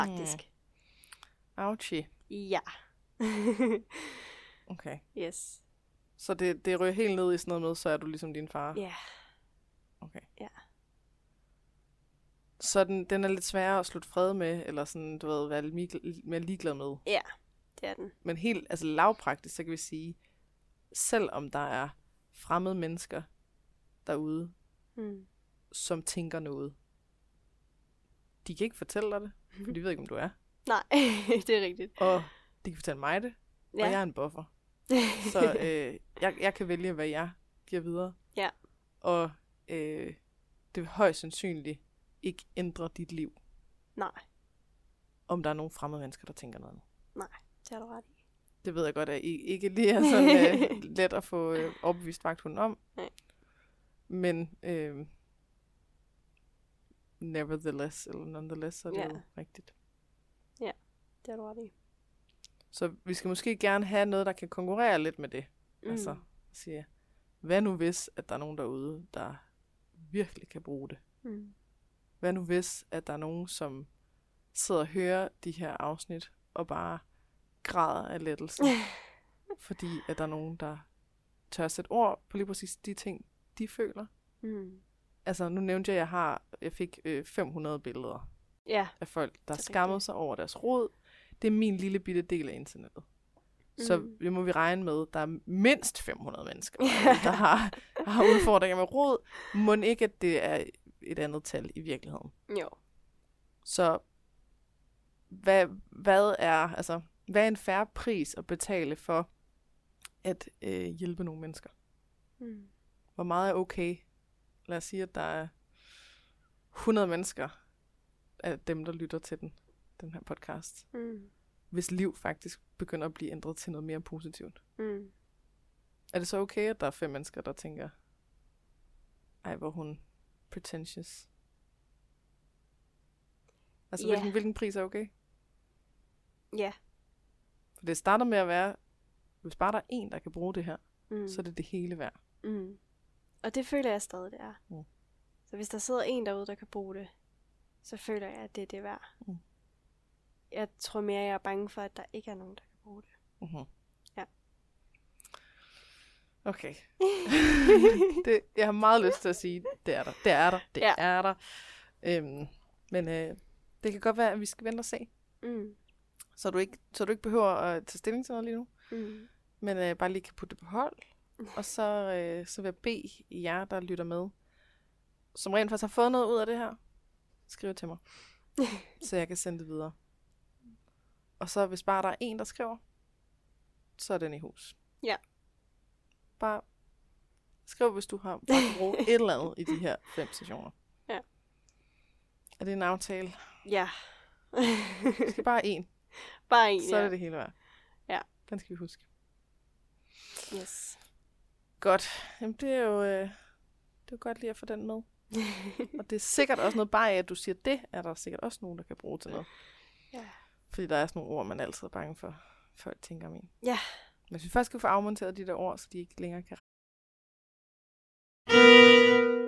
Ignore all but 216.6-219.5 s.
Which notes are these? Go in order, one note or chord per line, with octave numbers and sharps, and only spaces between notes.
B3 A#4 B4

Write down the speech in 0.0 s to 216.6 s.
faktisk. Ouchie. Ja. Okay. yes. Så det, det ryger helt ned i sådan noget med, så er du ligesom din far. Ja. Okay. Ja. Så den, den er lidt sværere at slutte fred med, eller sådan, du ved, være lidt mere ligeglad med. Ja, det er den. Men helt altså lavpraktisk, så kan vi sige, selvom der er fremmede mennesker derude, Mm. Som tænker noget, de kan ikke fortælle dig det, for de ved ikke, om du er. Nej, det er rigtigt. Og de kan fortælle mig det, ja. og jeg er en buffer. Så øh, jeg, jeg kan vælge, hvad jeg giver videre. Ja. Og øh, det vil højst sandsynligt ikke ændre dit liv, Nej, om der er nogle fremmede mennesker, der tænker noget andet. det har du ret i. Det ved jeg godt, at I ikke lige er sådan øh, let at få øh, overbevist vagthunden om. Nej. Men øh, nevertheless, eller nonetheless, så er det Ja. jo rigtigt. Det har du ret i. Så vi skal måske gerne have noget, der kan konkurrere lidt med det. Mm. Altså, sige, hvad nu hvis, at der er nogen derude, der virkelig kan bruge det? Mm. Hvad nu hvis, at der er nogen, som sidder og hører de her afsnit, og bare græder af lettelse, fordi at der er nogen, der tør sætte ord på lige præcis de ting, de føler. Mm. Altså, nu nævnte jeg, at jeg, har, jeg fik øh, 500 billeder Ja. af folk, der er skammede sig over deres råd. Det er min lille bitte del af internettet. Så Mm. det må vi regne med, der er mindst 500 mennesker, der har, har udfordringer med råd. Må ikke, at det er et andet tal i virkeligheden. Jo. Så hvad, hvad er altså hvad er en færre pris at betale for at øh, hjælpe nogle mennesker? Mm. Hvor meget er okay? Lad os sige, at der er 100 mennesker af dem, der lytter til den, den her podcast, Mm. hvis liv faktisk begynder at blive ændret til noget mere positivt. Mm. Er det så okay, at der er fem mennesker, der tænker, ej, hvor hun pretentious? Altså, Ja. hvilken, hvilken pris er okay? Ja. For det starter med at være, hvis bare der er en, der kan bruge det her, mm. så er det det hele værd. Mm. Og det føler jeg stadig, det er. Mm. Så hvis der sidder en derude, der kan bruge det, så føler jeg, at det er det værd. Mm. Jeg tror mere, jeg er bange for, at der ikke er nogen, der kan bruge det. Uh-huh. Ja. Okay. det, jeg har meget lyst til at sige, det er der, det er der, det ja. er der. Øhm, men øh, det kan godt være, at vi skal vente og se. Mm. Så du ikke, så du ikke behøver at tage stilling til noget lige nu. Mm. Men øh, bare lige kan putte det på hold. Og så, øh, så vil jeg bede jer, der lytter med, som rent faktisk har fået noget ud af det her, skriv til mig. så jeg kan sende det videre. Og så hvis bare der er en, der skriver, så er den i hus. Ja. Bare skriv, hvis du har bruge et eller andet i de her fem sessioner. Ja. Er det en aftale? Ja. Det skal bare en, Bare en, så er ja. det det hele værd. Ja. Den skal vi huske. Yes. Godt. Jamen, det er jo, øh, det er godt lige at få den med. Og det er sikkert også noget, bare af at du siger det, er der sikkert også nogen, der kan bruge til noget. Ja. Fordi der er sådan nogle ord, man altid er bange for, folk tænker om en. Ja. Men hvis vi først skal få afmonteret de der ord, så de ikke længere kan